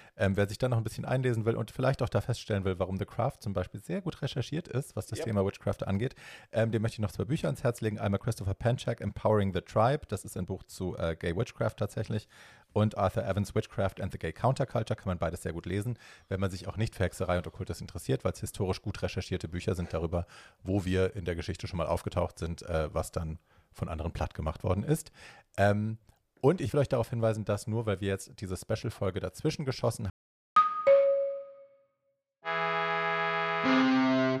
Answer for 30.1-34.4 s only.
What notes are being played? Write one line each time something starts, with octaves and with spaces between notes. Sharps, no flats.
D#6
C#5
E3 G#4
C3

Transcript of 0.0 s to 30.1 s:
Ähm, wer sich da noch ein bisschen einlesen will und vielleicht auch da feststellen will, warum The Craft zum Beispiel sehr gut recherchiert ist, was das yep. Thema Witchcraft angeht, ähm, dem möchte ich noch zwei Bücher ans Herz legen. Einmal Christopher Penchak, Empowering the Tribe, das ist ein Buch zu äh, Gay Witchcraft tatsächlich. Und Arthur Evans Witchcraft and the Gay Counterculture kann man beides sehr gut lesen, wenn man sich auch nicht für Hexerei und Okkultes interessiert, weil es historisch gut recherchierte Bücher sind darüber, wo wir in der Geschichte schon mal aufgetaucht sind, äh, was dann von anderen platt gemacht worden ist. Ähm, und ich will euch darauf hinweisen, dass nur weil wir jetzt diese Special-Folge dazwischen geschossen